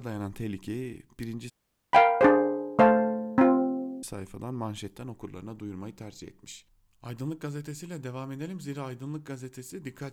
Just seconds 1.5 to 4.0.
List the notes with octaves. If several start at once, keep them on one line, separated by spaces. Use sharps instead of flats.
A#4 F5 G5 B5
D4 G#4 C5
A3 C5 F5 A5
C4 F4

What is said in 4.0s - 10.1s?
sayfadan manşetten okurlarına duyurmayı tercih etmiş. Aydınlık gazetesiyle devam edelim zira Aydınlık gazetesi dikkat